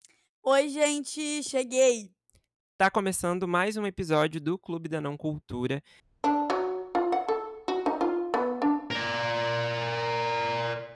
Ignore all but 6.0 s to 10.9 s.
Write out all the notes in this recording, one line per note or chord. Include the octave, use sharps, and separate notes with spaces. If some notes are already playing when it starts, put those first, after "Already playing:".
D4
F#3
F4
F#5
A4
F#4
D#4
F4
B3
D4
A#4 D5